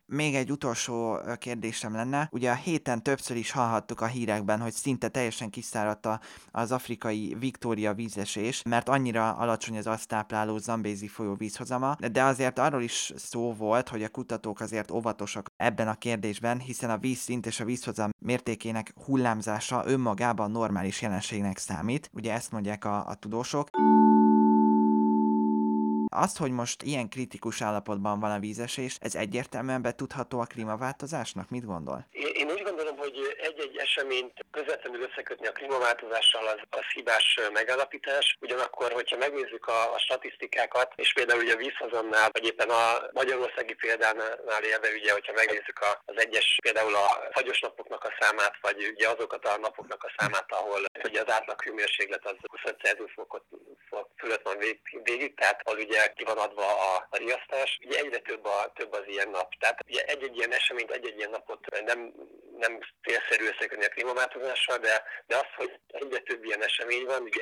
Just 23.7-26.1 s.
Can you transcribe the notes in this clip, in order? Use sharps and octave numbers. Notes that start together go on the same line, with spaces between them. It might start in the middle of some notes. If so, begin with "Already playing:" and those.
A3 D4 F#4 A5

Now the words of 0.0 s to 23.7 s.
Még egy utolsó kérdésem lenne. Ugye a héten többször is hallhattuk a hírekben, hogy szinte teljesen kiszáradt az afrikai Viktória vízesés, mert annyira alacsony az azt tápláló Zambézi folyó vízhozama, de azért arról is szó volt, hogy a kutatók azért óvatosak ebben a kérdésben, hiszen a vízszint és a vízhozam mértékének hullámzása önmagában normális jelenségnek számít, ugye ezt mondják a, a tudósok.